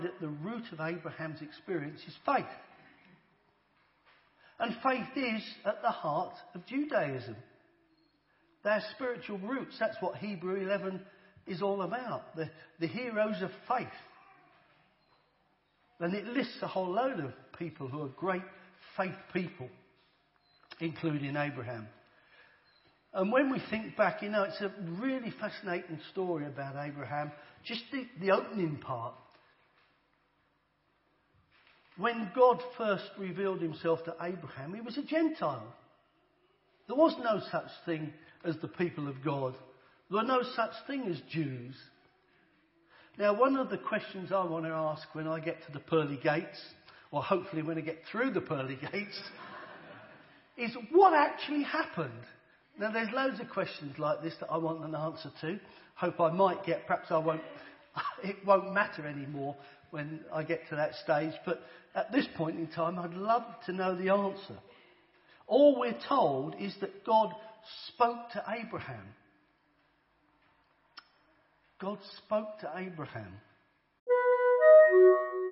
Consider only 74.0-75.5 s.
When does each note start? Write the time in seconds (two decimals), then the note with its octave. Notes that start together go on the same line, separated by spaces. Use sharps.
74.09 B4
74.31 B4
74.60 D#5
74.89 F#4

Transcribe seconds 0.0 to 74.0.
that the root of Abraham's experience is faith. And faith is at the heart of Judaism. Their spiritual roots, that's what Hebrew 11 is all about. The, the heroes of faith. And it lists a whole load of people who are great faith people, including Abraham. And when we think back, you know, it's a really fascinating story about Abraham. Just the, the opening part. When God first revealed himself to Abraham, he was a Gentile. There was no such thing as the people of God. There were no such thing as Jews. Now, one of the questions I want to ask when I get to the pearly gates, or hopefully when I get through the pearly gates, is what actually happened? Now, there's loads of questions like this that I want an answer to. Hope I might get, perhaps I won't, it won't matter anymore when I get to that stage, but at this point in time, I'd love to know the answer. All we're told is that God spoke to Abraham. God spoke to Abraham.